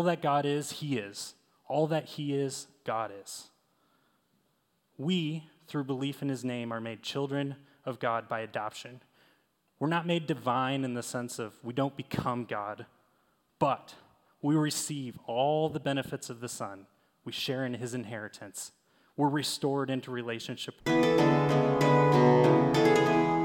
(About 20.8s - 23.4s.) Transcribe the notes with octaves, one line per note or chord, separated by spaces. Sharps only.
E3 B3 B4
A4
D3 G#3 B3 A4
C#3 G#3 B3
D3 G#3 B3 B4
B2 F#3 B3
C#3 E3 B3
C#3 G#3 B3 A4
G#4
G#4
E3 B3